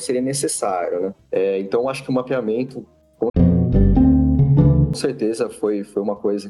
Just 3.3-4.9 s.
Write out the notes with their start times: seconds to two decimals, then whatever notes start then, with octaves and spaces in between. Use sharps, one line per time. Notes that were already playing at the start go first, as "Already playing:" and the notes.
3.36 F2 B2
3.72 F#1 G2 G3
3.95 D2 C4
4.39 C#3
4.57 D2 C#3 E3 D4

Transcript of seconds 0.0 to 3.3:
que seria necessário, né. É, então, acho que o mapeamento, com